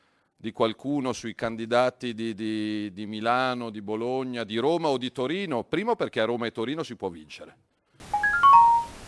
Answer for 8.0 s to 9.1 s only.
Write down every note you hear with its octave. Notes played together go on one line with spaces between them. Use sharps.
G#5
G#6
F6
C#6
A#5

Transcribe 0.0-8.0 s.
di qualcuno sui candidati di, di, di, Milano, di Bologna, di Roma o di Torino, primo perché a Roma e Torino si può vincere.